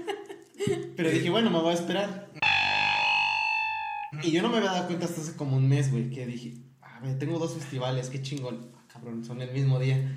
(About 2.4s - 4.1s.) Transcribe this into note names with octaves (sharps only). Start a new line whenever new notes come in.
G#5 A5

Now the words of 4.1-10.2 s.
Y yo no me había dado cuenta hasta hace como un mes, güey, que dije, a ver, tengo dos festivales, qué chingón. Ah, cabrón, son el mismo día.